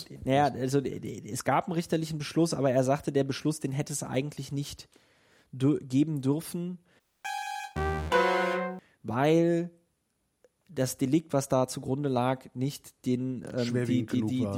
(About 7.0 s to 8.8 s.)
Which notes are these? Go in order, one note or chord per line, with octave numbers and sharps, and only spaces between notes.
G5 G#5
D#2 G4
F#3 F4 B4 C5